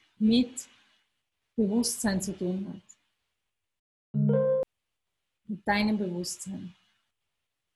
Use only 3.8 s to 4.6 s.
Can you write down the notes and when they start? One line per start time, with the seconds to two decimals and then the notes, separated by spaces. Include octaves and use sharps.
4.14 D3 G#3
4.29 A#4
4.33 C5